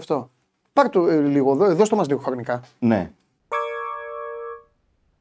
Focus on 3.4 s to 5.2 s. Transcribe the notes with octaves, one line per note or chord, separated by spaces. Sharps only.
A#4 D5 C#6 D6 E6 G#6